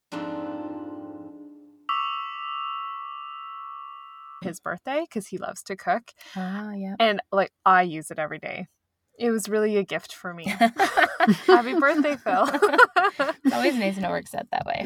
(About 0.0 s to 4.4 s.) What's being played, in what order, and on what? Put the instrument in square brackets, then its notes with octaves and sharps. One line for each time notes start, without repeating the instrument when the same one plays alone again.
[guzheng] F2 G#2 F3 C4 D4
[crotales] C#6 D6 E6 B6 F7